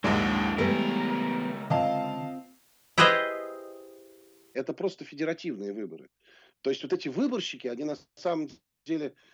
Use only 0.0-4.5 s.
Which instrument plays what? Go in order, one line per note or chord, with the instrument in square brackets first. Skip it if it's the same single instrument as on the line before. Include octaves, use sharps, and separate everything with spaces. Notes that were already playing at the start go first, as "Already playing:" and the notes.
[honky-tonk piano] A#1 D#2 G#2 [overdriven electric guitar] D3 F#3 [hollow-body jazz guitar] G#3 D5 [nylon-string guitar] E4
[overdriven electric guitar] C#2 A#4 [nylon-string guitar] E3 B3 G#5 [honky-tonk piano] G3 A3
[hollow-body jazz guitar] D3 [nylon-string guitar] C4 F4 [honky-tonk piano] D#5 F5 A5
[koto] E4 G4 G#4 B4 C5 D#5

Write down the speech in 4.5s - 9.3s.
Это просто федеративные выборы. То есть вот эти выборщики, они на самом деле э,